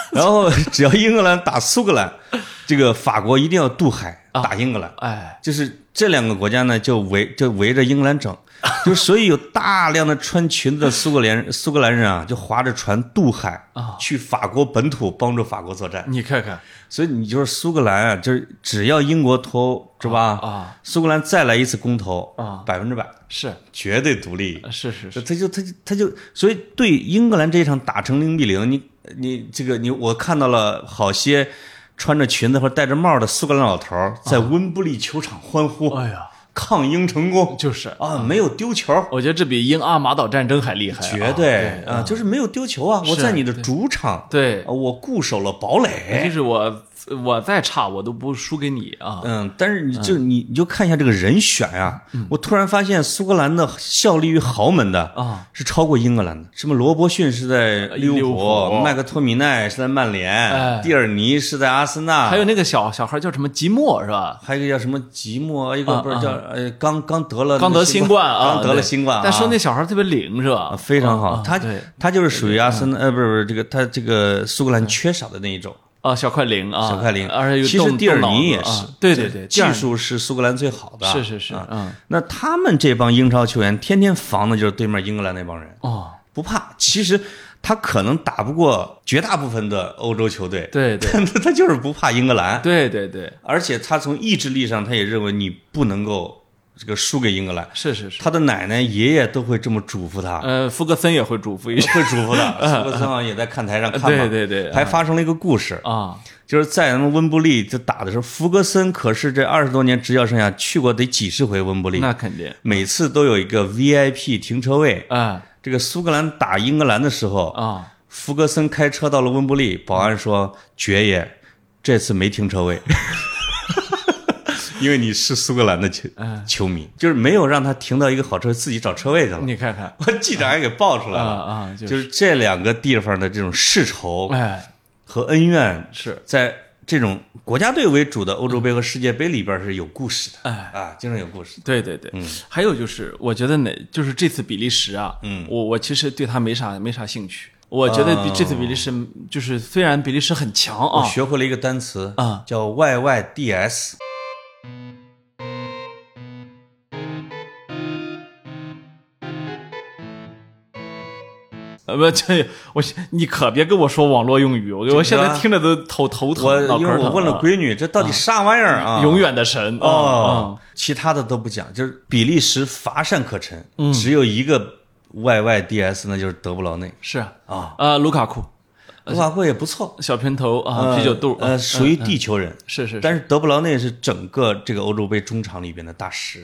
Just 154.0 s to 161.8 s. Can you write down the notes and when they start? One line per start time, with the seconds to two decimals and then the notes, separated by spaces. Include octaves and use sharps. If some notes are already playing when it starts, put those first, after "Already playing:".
Already playing: C5 D5
154.64 B2
155.39 B2 A#4 C5
156.16 B2
156.92 C3 D#3 G#4 A#4
157.31 A4 B4
157.69 C3 D#3 D#4 F4
158.45 C3 D#3
159.22 C3 D#3 F4 G4
159.47 F#4 G#4
159.72 A4 B4
159.98 A2 E3
160.74 A2 E3 B4 C#5
161.52 A2 E3